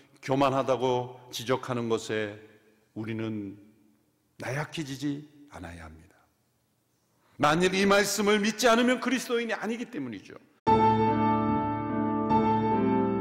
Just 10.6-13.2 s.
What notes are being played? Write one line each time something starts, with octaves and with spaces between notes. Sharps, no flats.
A2 A4 A5
A3 D4
A2
A3 D4
A2 A4 A5
G3 C4